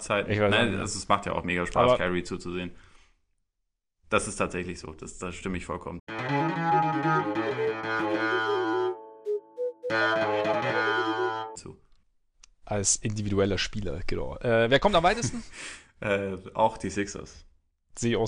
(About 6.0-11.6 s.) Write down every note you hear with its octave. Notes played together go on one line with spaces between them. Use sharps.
A2
B2
C#3
D#3 E4
F#3
E3
D#3 F#4
D#3 D#4
C#3 D#4
D#3 E4
F#4
G#2
D#4
A2 E4
G#4
B2
A4
A2
A2
G#2 E4
E4
A2
E4
F#4
G#4
F#4
E4
F#4
G#4
B4
B4
A2 C#5
D#5
A2 E5
G#2
G#2 E5
A2 D#5
B2 C#5
A2 B4
G#4
F#4
E4
F#4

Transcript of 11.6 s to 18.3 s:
zu. Als individueller Spieler, genau. Äh, wer kommt am weitesten? äh, auch die Sixers. Sehe ich auch